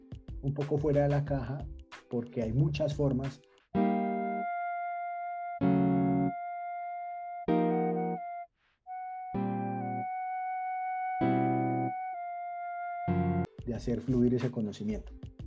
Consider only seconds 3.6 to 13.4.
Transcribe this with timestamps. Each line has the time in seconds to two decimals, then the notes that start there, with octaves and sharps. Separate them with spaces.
3.75 G3 A#3 D#4 G4 F5
5.61 D#2 C#3 F#3 A3 C#4 F5
7.48 F3 A#3 D#4 G4 A#4 F5
7.71 F#5
7.95 F#5
8.18 F5
8.87 F#5
9.34 A#2 G3 C4 G5
9.81 F#5
11.21 B2 G3 C4 E4
12.14 F5
13.08 F#2 C#3 F3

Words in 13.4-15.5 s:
de hacer fluir ese conocimiento.